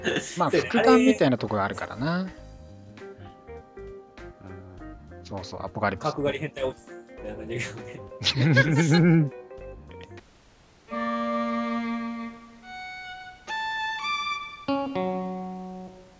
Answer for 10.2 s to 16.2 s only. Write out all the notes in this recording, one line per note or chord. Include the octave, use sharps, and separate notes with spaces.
A#3 D5
F#5
A5
D6
C#4
F#3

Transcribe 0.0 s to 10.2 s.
まあ、で副官みたいなところあるからな。うんそうそう、アポカリプス。角刈り変態落ちみたいな感じだけどね。